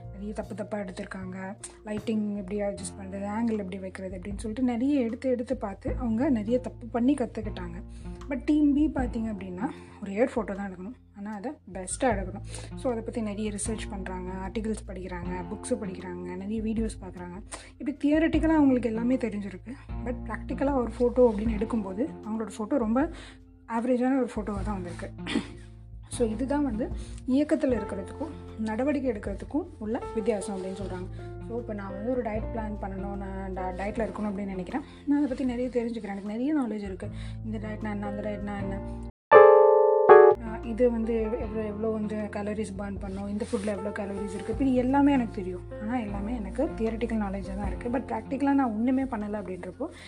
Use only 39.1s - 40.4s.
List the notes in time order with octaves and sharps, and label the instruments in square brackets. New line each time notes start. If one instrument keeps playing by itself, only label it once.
[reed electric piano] G#4 A4 C5 D5 A5
F#4 G#4 A4 D5 G#5